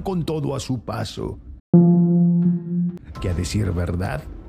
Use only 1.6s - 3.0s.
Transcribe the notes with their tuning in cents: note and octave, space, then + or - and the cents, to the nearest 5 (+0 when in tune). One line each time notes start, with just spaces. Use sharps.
F3 -20
F3 +0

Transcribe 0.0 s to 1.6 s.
con todo a su paso,